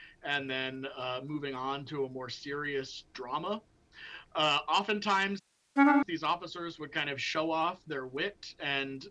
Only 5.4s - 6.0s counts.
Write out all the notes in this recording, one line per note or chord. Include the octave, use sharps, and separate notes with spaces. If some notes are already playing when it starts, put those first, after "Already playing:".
C#4
D4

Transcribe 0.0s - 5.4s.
and then moving on to a more serious drama. Uh, oftentimes,